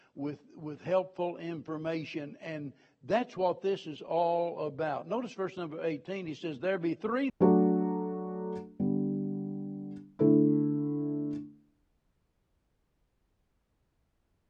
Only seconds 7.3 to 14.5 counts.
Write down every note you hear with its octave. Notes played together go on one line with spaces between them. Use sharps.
F#3 A3 D4 F#4 A4
D3 G3 B3
D3 A3 E4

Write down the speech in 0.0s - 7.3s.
with, with helpful information. And that's what this is all about. Notice verse number 18. He says, There be three